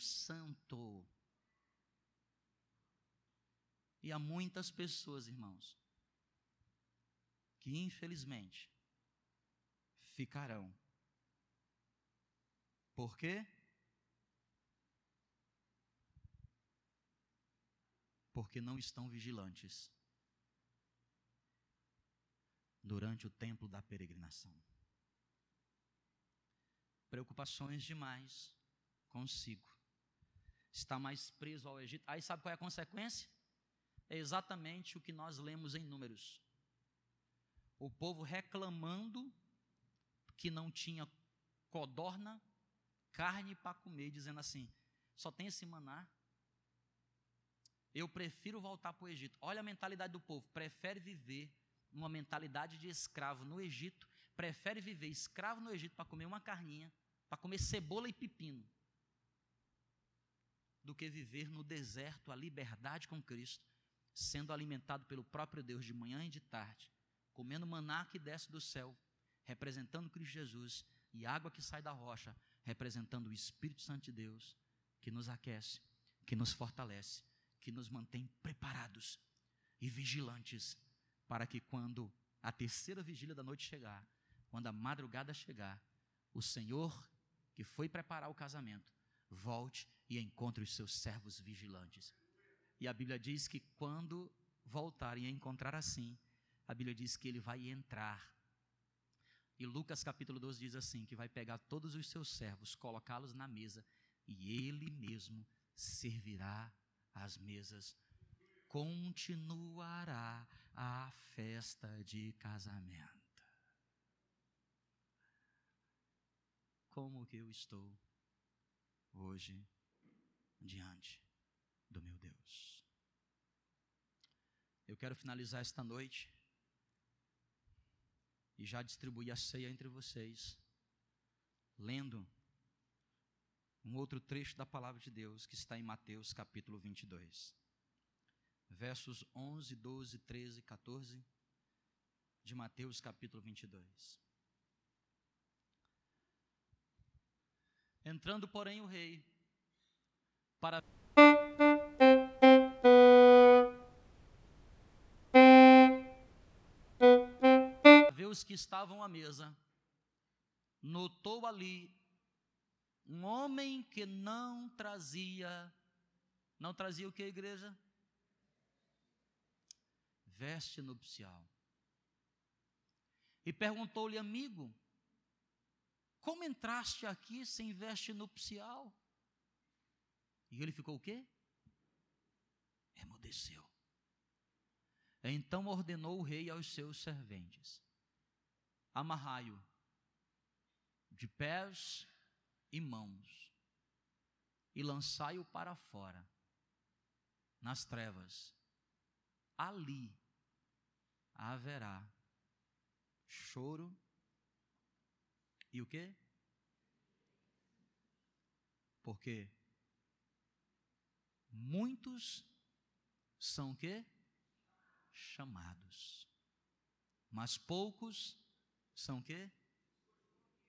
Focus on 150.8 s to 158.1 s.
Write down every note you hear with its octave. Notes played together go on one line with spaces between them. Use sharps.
D4
D4
C4
C4
B3
C4
B3
C4
D4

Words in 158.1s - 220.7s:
ver os que estavam à mesa, notou ali um homem que não trazia, não trazia o que, igreja? Veste nupcial. E perguntou-lhe, amigo, como entraste aqui sem veste nupcial? E ele ficou o quê? Emudeceu. Então ordenou o rei aos seus serventes: amarrai-o de pés e mãos e lançai-o para fora, nas trevas. Ali haverá choro e o quê? Porque muitos são o quê? chamados. Mas poucos são quê?